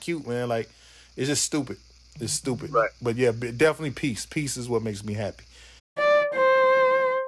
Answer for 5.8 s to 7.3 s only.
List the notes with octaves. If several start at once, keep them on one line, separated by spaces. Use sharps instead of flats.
D5
C5